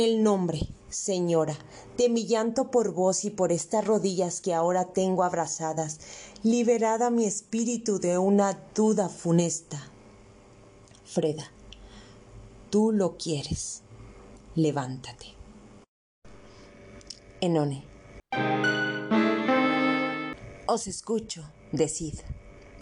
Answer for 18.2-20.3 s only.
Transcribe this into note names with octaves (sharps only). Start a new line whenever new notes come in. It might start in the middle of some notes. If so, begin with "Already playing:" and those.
C3 D#3 G#3 G5
F#6
G#3 A3 D4 E4
D#3 C4 A4